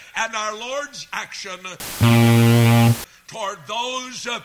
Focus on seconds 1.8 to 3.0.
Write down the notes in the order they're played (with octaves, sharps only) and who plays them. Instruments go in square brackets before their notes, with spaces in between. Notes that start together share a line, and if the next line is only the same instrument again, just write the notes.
[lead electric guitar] A#2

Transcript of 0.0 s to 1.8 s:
and our Lord's action